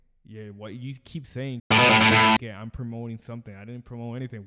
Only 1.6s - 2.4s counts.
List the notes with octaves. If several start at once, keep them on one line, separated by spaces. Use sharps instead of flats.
A2
B2
A2
A2
A2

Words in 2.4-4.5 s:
que I'm promoting something, I didn't promote anything.